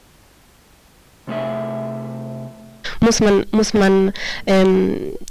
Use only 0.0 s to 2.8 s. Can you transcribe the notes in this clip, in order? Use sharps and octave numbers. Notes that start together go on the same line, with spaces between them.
C3 A3 G#4 E5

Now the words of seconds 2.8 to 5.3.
muss man, muss man ähm,